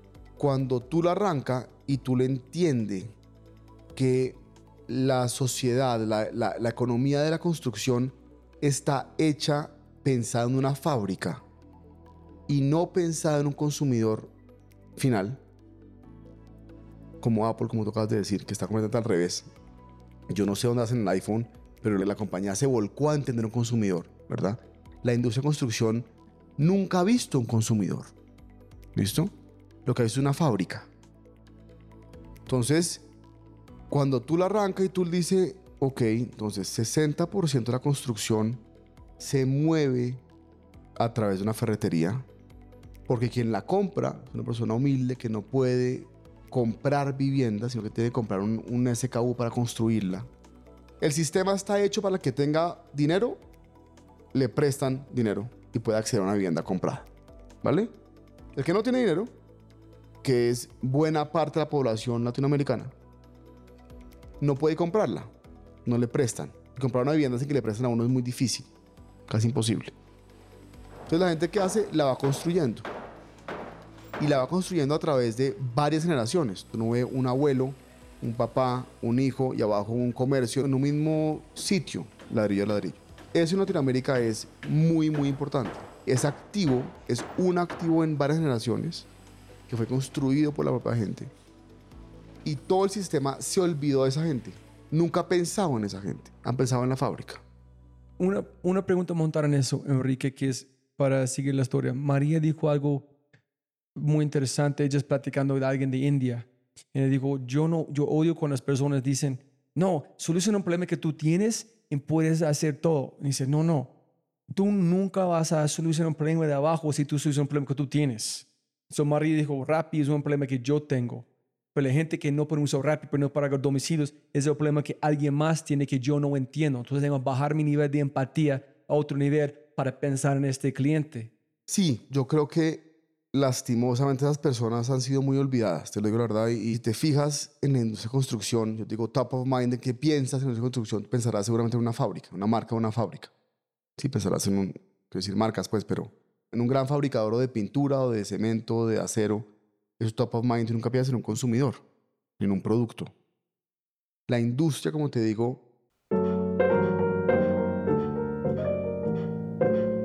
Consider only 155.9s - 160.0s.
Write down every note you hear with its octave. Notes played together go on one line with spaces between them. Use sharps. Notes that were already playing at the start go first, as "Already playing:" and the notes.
F#2 F#3 A3 A4
C5
A1 G2 F#3 A#4
A#4
F#2 D#3 G3 A#3 C5
A#4
D2 D3 A3 A4
A#4
F#1 F#2 F#3 A3 C5
D#5
D5
A#4
A1 A2 A3 A#4
A#1 A2 F#3 A3 C5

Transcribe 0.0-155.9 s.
cuando tú lo arranca y tú le entiendes que la sociedad, la, la- la economía de la construcción está hecha pensada en una fábrica y no pensada en un consumidor final, como Apple, como tú acabas de decir, que está completamente al revés. Yo no sé dónde hacen el iPhone, pero la compañía se volcó a entender un consumidor, ¿verdad? La industria de construcción nunca ha visto un consumidor. ¿Listo? Lo que ha visto es una fábrica. Entonces, cuando tú la arrancas y tú le dices, ok, entonces 60% de la construcción se mueve a través de una ferretería, porque quien la compra es una persona humilde que no puede comprar vivienda, sino que tiene que comprar un, un SKU para construirla. El sistema está hecho para que tenga dinero, le prestan dinero y pueda acceder a una vivienda comprada. ¿Vale? El que no tiene dinero, que es buena parte de la población latinoamericana, no puede comprarla, no le prestan. Comprar una vivienda sin que le presten a uno es muy difícil, casi imposible. Entonces la gente que hace la va construyendo. Y la va construyendo a través de varias generaciones. Tú no ves un abuelo, un papá, un hijo y abajo un comercio en un mismo sitio, ladrillo a ladrillo. Eso en Latinoamérica es muy, muy importante. Es activo, es un activo en varias generaciones que fue construido por la propia gente. Y todo el sistema se olvidó de esa gente. Nunca ha pensado en esa gente. Han pensado en la fábrica. Una, una pregunta a montar en eso, Enrique, que es para seguir la historia. María dijo algo muy interesante, ella es platicando de alguien de India. Y le dijo, yo no, yo odio cuando las personas dicen, no, soluciona un problema que tú tienes y puedes hacer todo. Y dice, no, no, tú nunca vas a solucionar un problema de abajo si tú solucionas un problema que tú tienes. So María dijo, Rappi es un problema que yo tengo. Pero la gente que no usar rápido, no para domicilios, es el problema que alguien más tiene que yo no entiendo. Entonces tengo que bajar mi nivel de empatía a otro nivel para pensar en este cliente. Sí, yo creo que lastimosamente esas personas han sido muy olvidadas, te lo digo la verdad, y, te fijas en la industria de construcción, yo digo top of mind, ¿en qué piensas en la industria de construcción? Pensarás seguramente en una fábrica, una marca de una fábrica. Sí, pensarás en un, quiero decir marcas pues, pero en un gran fabricador de pintura o de cemento o de acero, eso top of mind nunca piensas en un consumidor, en un producto. La industria, como te digo,